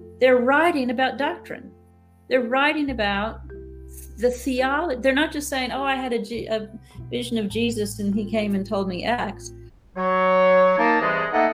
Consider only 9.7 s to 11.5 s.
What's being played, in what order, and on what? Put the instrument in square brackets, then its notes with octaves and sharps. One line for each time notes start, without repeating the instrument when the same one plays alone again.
[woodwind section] F#3 C#5
A#3 D#4 A5
C3 E3 G3 G#3
A3 A#3 D#4 A4 D#5 F#5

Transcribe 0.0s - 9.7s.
they're writing about doctrine. They're writing about the theology. They're not just saying, "Oh, I had a, G- a vision of Jesus and he came and told me X."